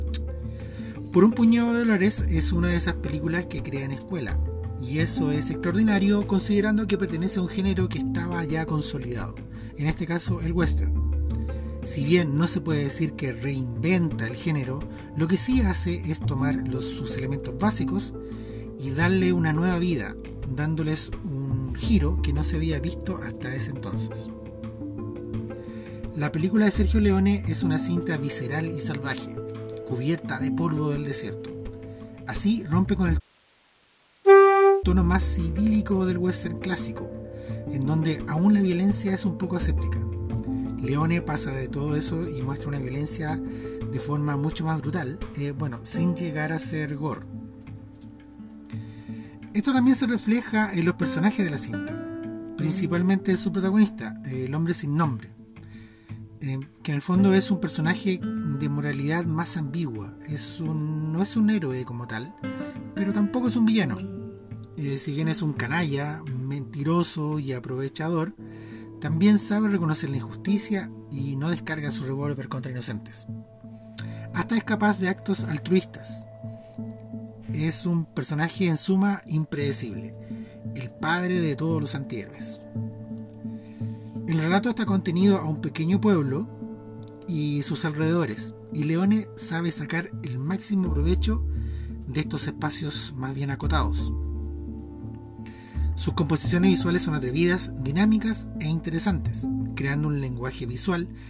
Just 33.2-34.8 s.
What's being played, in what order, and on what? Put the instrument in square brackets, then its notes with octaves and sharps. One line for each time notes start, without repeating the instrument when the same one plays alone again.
[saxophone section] G4